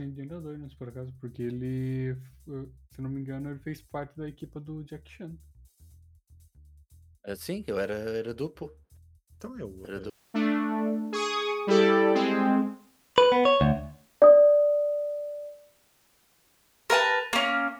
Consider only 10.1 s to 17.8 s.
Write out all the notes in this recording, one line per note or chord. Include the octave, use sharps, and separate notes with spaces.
A3 D4
G#4 C#6 D#6
G3 E4 G4 A4 D5
G#3 C4
B4
B3
C#5
D2
D5 D#6
A#4 B4 F#5 A5
A#3 C#4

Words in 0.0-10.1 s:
Indiana Jones, por acaso, porque ele, eh, se não me engano, ele fez parte da equipa do Jack Chan. Assim, eu era, era duplo. Então ele, Era eh,